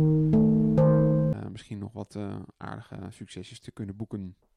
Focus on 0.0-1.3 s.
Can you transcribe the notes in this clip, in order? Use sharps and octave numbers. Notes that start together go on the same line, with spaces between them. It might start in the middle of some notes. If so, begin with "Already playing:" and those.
Already playing: D#3
A3
D#3 C5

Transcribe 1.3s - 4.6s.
misschien nog wat aardige succesjes te kunnen boeken.